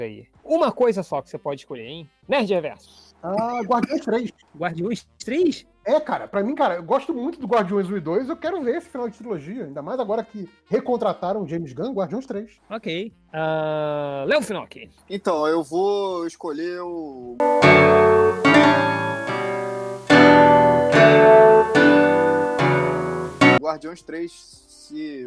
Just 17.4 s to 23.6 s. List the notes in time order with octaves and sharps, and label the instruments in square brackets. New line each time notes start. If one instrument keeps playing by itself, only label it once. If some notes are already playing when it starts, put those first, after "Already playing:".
Already playing: [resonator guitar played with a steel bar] B3 D4
F#2 D3 F#3 A3
A2 E3 G3 C#4
D4
C#4
B2 G3
E2 B2 G3 B3 D4
E2 D3 F#3 A3
G2 E3 G3 B3 D4
E2 C#3 F#3
B2 F#3 C#4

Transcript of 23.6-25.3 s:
Guardiões 3 se